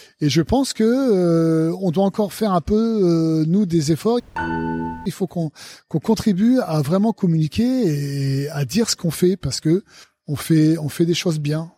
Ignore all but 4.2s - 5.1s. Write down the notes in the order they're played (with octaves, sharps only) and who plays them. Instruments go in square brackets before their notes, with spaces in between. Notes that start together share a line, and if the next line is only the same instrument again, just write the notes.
[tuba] E2 [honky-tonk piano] A5 F#6